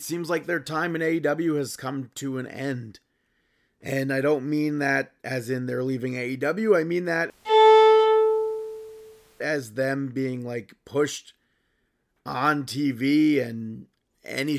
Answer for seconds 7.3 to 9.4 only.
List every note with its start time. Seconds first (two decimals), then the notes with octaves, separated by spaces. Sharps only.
7.47 A4